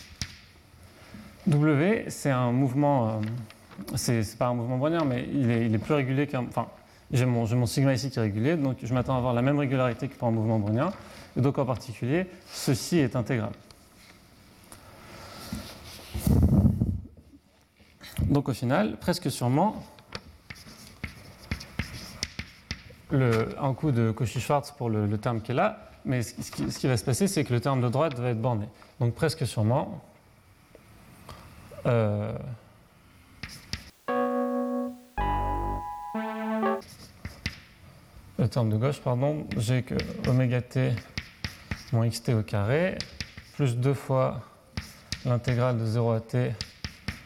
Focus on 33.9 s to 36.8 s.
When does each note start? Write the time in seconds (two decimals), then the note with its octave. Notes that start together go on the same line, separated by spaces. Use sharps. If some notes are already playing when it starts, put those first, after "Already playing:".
34.08 B3 C#5
35.18 G1 G#5 B5
36.14 A3
36.63 G4 C#5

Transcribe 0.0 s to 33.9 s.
W, c'est un mouvement, euh, c'est pas un mouvement brownien, mais il est, plus régulier qu'un. Enfin, j'ai mon, sigma ici qui est régulier, donc je m'attends à avoir la même régularité que pour un mouvement brownien. Et donc en particulier, ceci est intégral. Donc au final, presque sûrement, un coup de Cauchy-Schwarz pour le, le, terme qui est là, mais ce qui, ce qui va se passer, c'est que le terme de droite va être borné. Donc presque sûrement, euh,